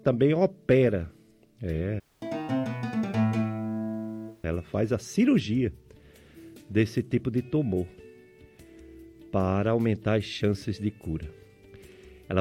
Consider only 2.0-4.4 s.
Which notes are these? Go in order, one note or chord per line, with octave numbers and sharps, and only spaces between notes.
E4
D#3 D#4
C3 C4
B2 B3
B3
A3
G3
A2 A3
A2 A3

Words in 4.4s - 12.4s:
ela faz a cirurgia desse tipo de tumor para aumentar as chances de cura. Ela